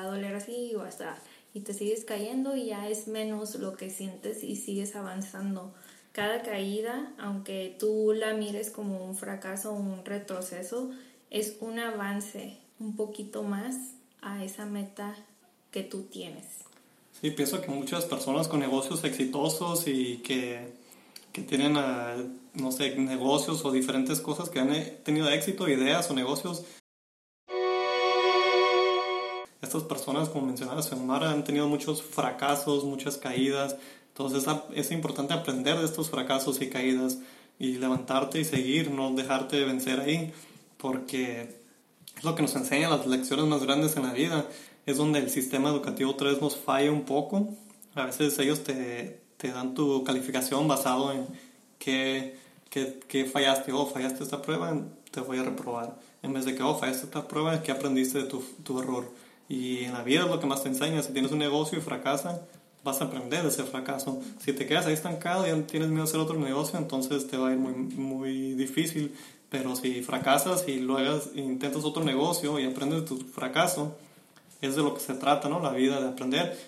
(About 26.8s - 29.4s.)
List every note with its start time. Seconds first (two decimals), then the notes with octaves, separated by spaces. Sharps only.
27.52 F#4 B4 D5 C#6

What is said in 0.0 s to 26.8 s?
a doler así o hasta, y te sigues cayendo y ya es menos lo que sientes y sigues avanzando cada caída, aunque tú la mires como un fracaso o un retroceso, es un avance un poquito más a esa meta que tú tienes. Sí, pienso que muchas personas con negocios exitosos y que, que tienen, ah, no sé, negocios o diferentes cosas que han eh, tenido éxito, ideas o negocios,